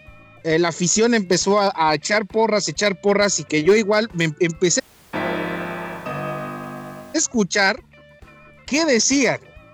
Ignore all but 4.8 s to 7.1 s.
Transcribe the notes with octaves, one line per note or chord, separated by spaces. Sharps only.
G#1 D#2 F3 D#4 E5 B6
G1 B3 D#5 D#6 E7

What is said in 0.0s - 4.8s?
eh, la afición empezó a, echar porras, echar porras y que yo igual me empecé